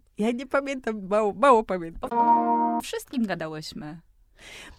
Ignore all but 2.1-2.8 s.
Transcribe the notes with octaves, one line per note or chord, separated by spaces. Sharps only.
A#3
D#4
F4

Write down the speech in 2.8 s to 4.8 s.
O wszystkim gadałyśmy.